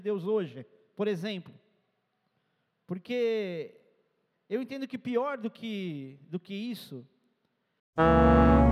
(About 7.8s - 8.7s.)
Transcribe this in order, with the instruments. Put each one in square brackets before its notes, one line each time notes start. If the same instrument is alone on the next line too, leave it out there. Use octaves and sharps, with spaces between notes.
[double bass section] C#2 B2 A#3 C#4 [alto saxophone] E3